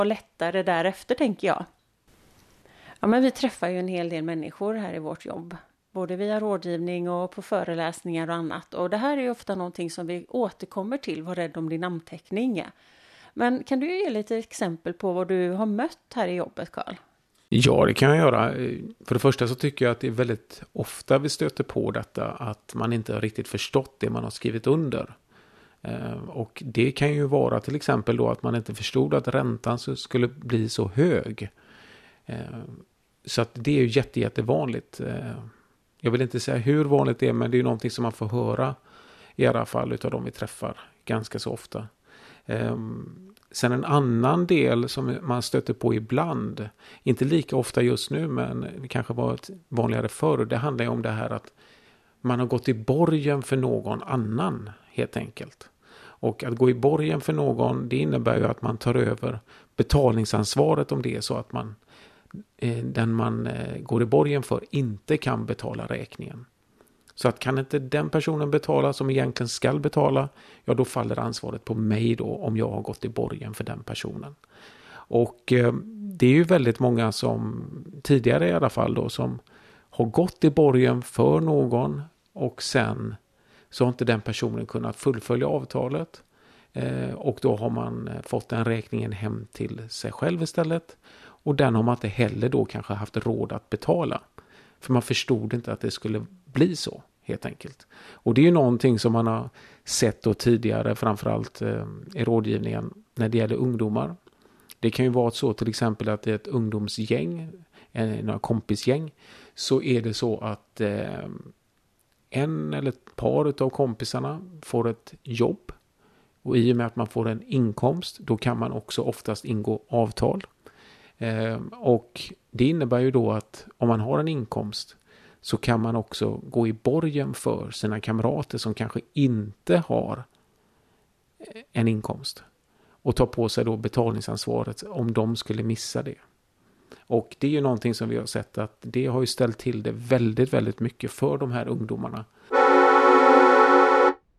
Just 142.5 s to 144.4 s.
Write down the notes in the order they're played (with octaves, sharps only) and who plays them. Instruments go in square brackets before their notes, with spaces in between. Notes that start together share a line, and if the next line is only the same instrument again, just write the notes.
[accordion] C4 C#4 F#4 A4 B4